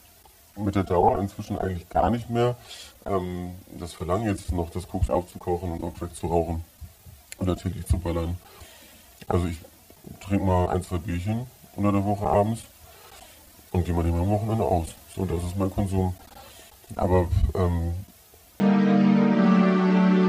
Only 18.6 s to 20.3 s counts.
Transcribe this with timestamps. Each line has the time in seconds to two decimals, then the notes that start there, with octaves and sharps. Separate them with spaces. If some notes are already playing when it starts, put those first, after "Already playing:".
Already playing: D3 G3 A#3 D#4
19.23 F#3 A3 D4 G4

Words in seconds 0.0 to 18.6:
mit der Dauer inzwischen eigentlich gar nicht mehr ähm, das Verlangen jetzt noch das Koks aufzukochen und auch Crack zu rauchen oder täglich zu ballern. Also ich trinke mal ein, zwei Bierchen unter der Woche abends und gehe mal dem am Wochenende aus. So, das ist mein Konsum. Aber ähm,